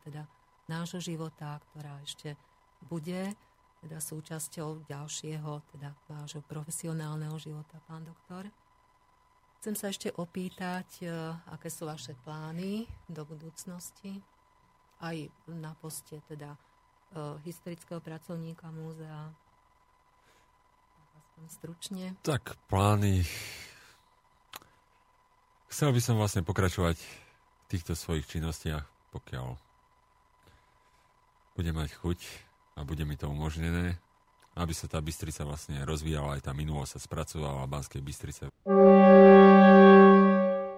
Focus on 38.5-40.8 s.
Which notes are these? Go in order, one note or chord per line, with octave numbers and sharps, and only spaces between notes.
G3 G4 C#5